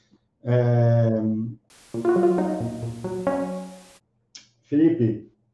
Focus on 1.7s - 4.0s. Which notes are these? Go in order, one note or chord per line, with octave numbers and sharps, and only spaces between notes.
A#2
F4
F#4
F#3
F4
F#3 D#4
A#2
A#2
F#3
F#3 C#4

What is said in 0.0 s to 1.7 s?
É...